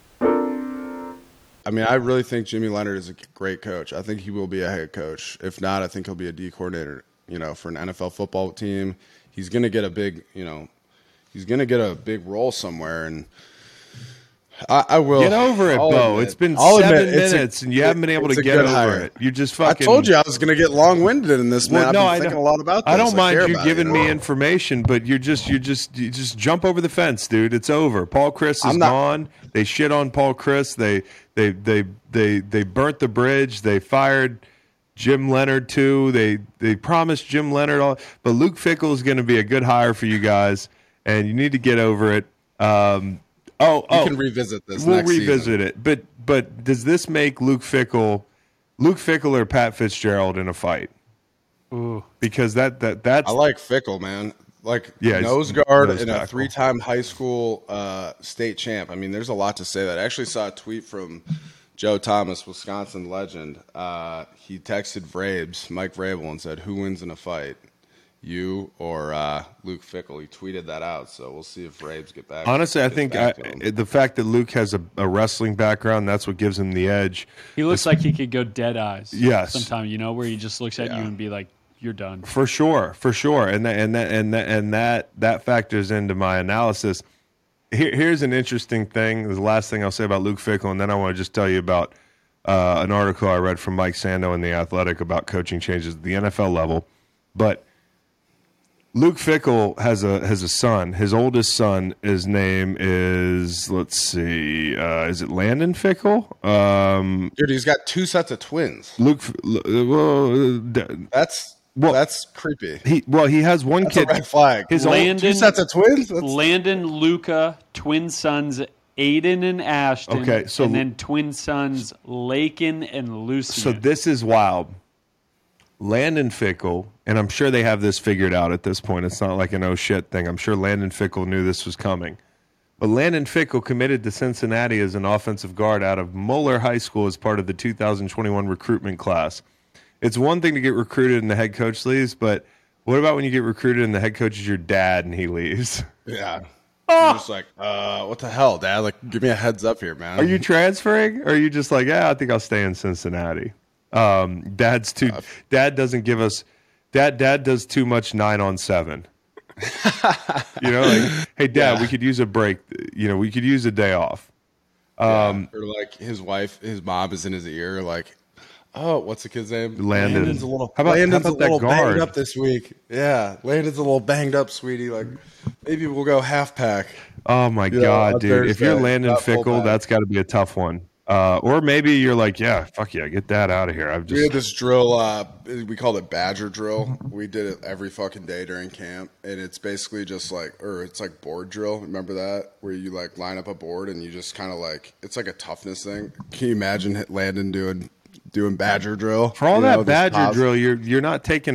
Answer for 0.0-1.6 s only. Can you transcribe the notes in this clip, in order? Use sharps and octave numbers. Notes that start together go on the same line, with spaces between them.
C4 D4 F4 A4 A#4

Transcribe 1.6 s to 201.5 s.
I mean, I really think Jimmy Leonhard is a great coach. I think he will be a head coach. If not, I think he'll be a D coordinator. You know, for an NFL football team, he's going to get a big you know he's going to get a big role somewhere, and I, I will Get over it, I'll Bo. admit- It's been I'll admit seven it's a- minutes, and you haven't been able to get over hire. it. You just fucking. I told you I was going to get long winded in this, man. Well, I've been I thinking don't, a lot about this. I don't mind you giving it, me information, but you're just you just you just jump over the fence, dude. It's over. Paul Chryst is not- gone. They shit on Paul Chryst. They they they they they burnt the bridge. They fired Jim Leonhard too. They they promised Jim Leonhard all, but Luke Fickell is going to be a good hire for you guys, and you need to get over it. Um, oh, We oh, can revisit this. we'll next revisit season. it. But but does this make Luke Fickell, Luke Fickell or Pat Fitzgerald in a fight? Ooh. Because that that that's I like Fickell, man. Like Yeah, he's nose guard nose and a three-time high school uh, state champ. I mean, there's a lot to say. That I actually saw a tweet from Joe Thomas, Wisconsin legend. Uh, he texted Vrabes, Mike Vrabel, and said, "Who wins in a fight, you or uh, Luke Fickell?" He tweeted that out, so we'll see if Vrabes get back. honestly, I think I, the fact that Luke has a, a wrestling background that's what gives him the edge. He looks like he could go dead eyes. Yes. Sometime, you know, where he just looks at you and be like, "You're done." For sure, for sure, and that, and that, and that, and that that factors into my analysis. Here, here's an interesting thing. The last thing I'll say about Luke Fickell, and then I want to just tell you about uh, an article I read from Mike Sando in the Athletic about coaching changes at the NFL level. But Luke Fickell has a has a son. His oldest son, his name is let's see, uh, is it Landon Fickell? Um, Dude, he's got two sets of twins. Luke, well, That's Well- that's creepy. he well he has one That's a kid. red flag. His old- Landon, two sets of twins. That's, Landon, Luca, twin sons Aiden and Ashton. Okay, so- and then twin sons Lakin and Lucy. So this is wild. Landon Fickell, and I'm sure they have this figured out at this point. It's not like an oh shit thing. I'm sure Landon Fickell knew this was coming. But Landon Fickell committed to Cincinnati as an offensive guard out of Moeller High School as part of the 2021 recruitment class. It's one thing to get recruited and the head coach leaves, but what about when you get recruited and the head coach is your dad and he leaves? yeah. You're just like, uh, what the hell, Dad? Like, give me a heads up here, man. Are you transferring? Or are you just like, yeah, I think I'll stay in Cincinnati? Um, dad's too. Dad doesn't give us. Dad. Dad does too much nine on seven. you know, like, hey, Dad, Yeah. we could use a break. You know, we could use a day off. Um, or like his wife, his mom is in his ear, like, oh, what's the kid's name? Landon. Landon's a little. How about- Landon's how about a that little guard? banged up this week. Yeah, Landon's a little banged up, sweetie. Like, maybe we'll go half pack. Oh my Yeah, God, on dude! If you're Thursday, Landon Fickell, that's got to be a tough one. Uh, or maybe you're like, yeah, fuck yeah, get that out of here. I've just We had this drill. Uh, we called it Badger drill. We did it every fucking day during camp, and it's basically just like, or it's like board drill. Remember that where you like line up a board and you just kind of like, it's like a toughness thing. Can you imagine Landon doing doing Badger drill for all You that know, Badger pos- drill, you're you're not taking